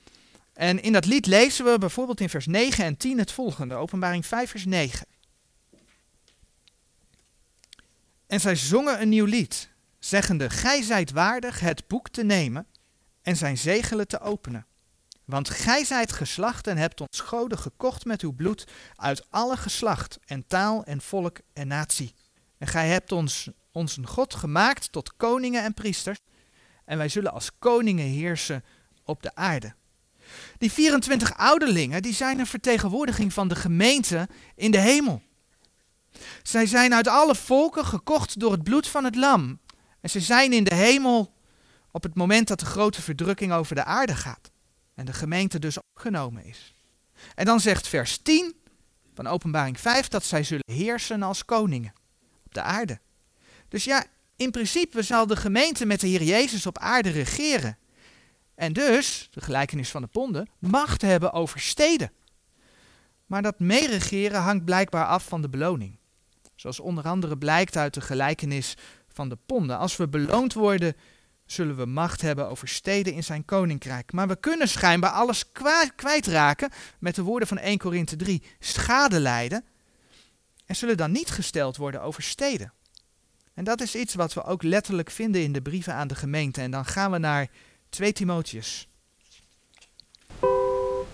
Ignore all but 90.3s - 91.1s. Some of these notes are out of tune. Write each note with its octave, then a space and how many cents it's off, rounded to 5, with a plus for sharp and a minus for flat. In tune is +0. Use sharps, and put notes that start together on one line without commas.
G4 +0 C5 -40 B5 +0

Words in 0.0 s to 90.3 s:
En in dat lied lezen we bijvoorbeeld in vers 9 en 10 het volgende. Openbaring 5, vers 9. En zij zongen een nieuw lied, zeggende, Gij zijt waardig het boek te nemen en zijn zegelen te openen. Want gij zijt geslacht en hebt ons goden gekocht met uw bloed uit alle geslacht en taal en volk en natie. En gij hebt ons, ons een God gemaakt tot koningen en priesters. En wij zullen als koningen heersen op de aarde. Die 24 ouderlingen die zijn een vertegenwoordiging van de gemeente in de hemel. Zij zijn uit alle volken gekocht door het bloed van het lam. En ze zijn in de hemel op het moment dat de grote verdrukking over de aarde gaat. En de gemeente dus opgenomen is. En dan zegt vers 10 van Openbaring 5 dat zij zullen heersen als koningen op de aarde. Dus ja, in principe zal de gemeente met de Heer Jezus op aarde regeren. En dus, de gelijkenis van de ponden, macht hebben over steden. Maar dat meeregeren hangt blijkbaar af van de beloning. Zoals onder andere blijkt uit de gelijkenis van de ponden. Als we beloond worden, zullen we macht hebben over steden in zijn koninkrijk. Maar we kunnen schijnbaar alles kwijtraken, met de woorden van 1 Korinthe 3, schade lijden. En zullen dan niet gesteld worden over steden. En dat is iets wat we ook letterlijk vinden in de brieven aan de gemeente. En dan gaan we naar 2 Timotheus.